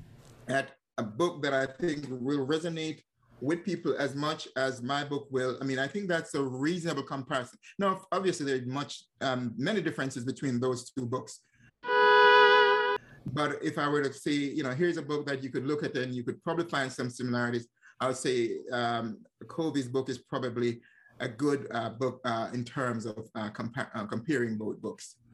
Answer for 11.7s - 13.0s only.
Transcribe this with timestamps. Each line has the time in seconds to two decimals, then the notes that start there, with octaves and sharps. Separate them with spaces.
11.88 G#4 B4